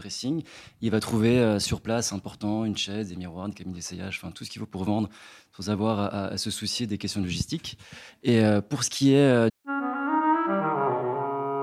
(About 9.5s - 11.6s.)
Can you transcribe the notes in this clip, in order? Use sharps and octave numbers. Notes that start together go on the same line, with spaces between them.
C#4
B3
C#4
D#4
D#4
E4
G3
D#3
C#3
B2
B2
C#3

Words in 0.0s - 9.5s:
dressing. Il va trouver euh, sur place un portant, une chaise, des miroirs, une cabine d'essayage, enfin tout ce qu'il faut pour vendre, sans avoir à, se soucier des questions logistiques. Et pour ce qui est